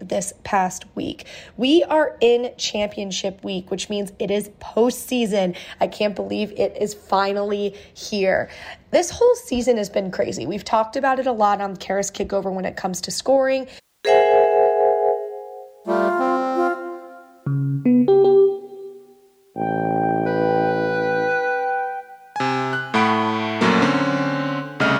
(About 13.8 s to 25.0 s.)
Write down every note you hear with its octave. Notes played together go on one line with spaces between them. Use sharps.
G#4 A#4 C5 E5 F#5 G#5
G3 A3 F4
C4
F4
C#3
B3
G4
G4
A1 G5
B4
C3 G#5
F#6
A2 A3 F#5 B5 D7
A#1 F#2 F#3 A3 A#3
D3 C4 C#4
C2 C#3 A3 D#5 F6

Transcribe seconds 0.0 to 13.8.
this past week. We are in championship week, which means it is postseason. I can't believe it is finally here. This whole season has been crazy. We've talked about it a lot on Karas Kickover when it comes to scoring,